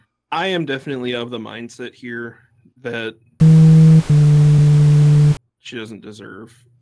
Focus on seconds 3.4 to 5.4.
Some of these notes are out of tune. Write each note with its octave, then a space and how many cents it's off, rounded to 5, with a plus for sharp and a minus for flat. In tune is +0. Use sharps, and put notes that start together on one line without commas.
D#3 +40
D3 +15
D3 +10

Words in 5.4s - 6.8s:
she doesn't deserve